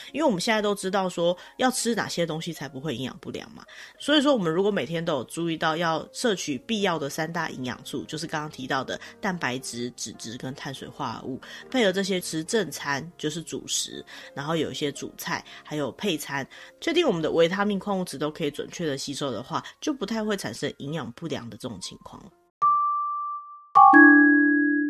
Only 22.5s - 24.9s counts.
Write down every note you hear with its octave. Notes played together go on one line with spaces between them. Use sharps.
D6
G5 G#5 C#6 D6
D4 E4 G#6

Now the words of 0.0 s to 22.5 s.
因为我们现在都知道说要吃哪些东西才不会营养不良嘛。所以说，我们如果每天都有注意到要摄取必要的三大营养素，就是刚刚提到的蛋白质、脂质跟碳水化合物，配合这些吃正餐，就是主食，然后有一些主菜，还有配餐，确定我们的维他命、矿物质都可以准确的吸收的话，就不太会产生营养不良的这种情况了。